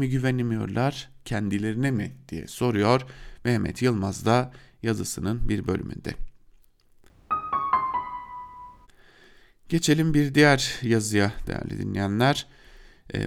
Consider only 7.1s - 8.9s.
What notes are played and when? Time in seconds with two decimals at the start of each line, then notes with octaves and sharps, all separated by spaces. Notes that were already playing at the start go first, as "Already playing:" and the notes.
7.31 D#6
7.53 C#6
7.73 C6
7.94 B5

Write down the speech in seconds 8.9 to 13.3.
Geçelim bir diğer yazıya değerli dinleyenler. Ee,